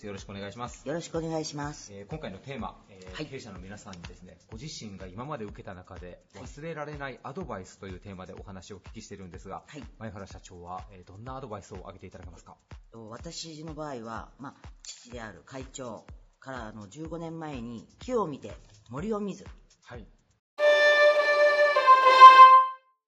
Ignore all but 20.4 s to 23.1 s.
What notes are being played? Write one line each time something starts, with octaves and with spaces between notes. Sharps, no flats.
D5
D5
C5
C5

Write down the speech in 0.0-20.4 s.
よろしくお願いします。よろしくお願いします。えー、今回のテーマ、えーはい、経営者の皆さんにですね、ご自身が今まで受けた中で忘れられないアドバイスというテーマでお話をお聞きしているんですが、はい、前原社長は、えー、どんなアドバイスを挙げていただけますか？私の場合は、まあ、父である会長 からの15年前に木を見て 森を見ず、はい、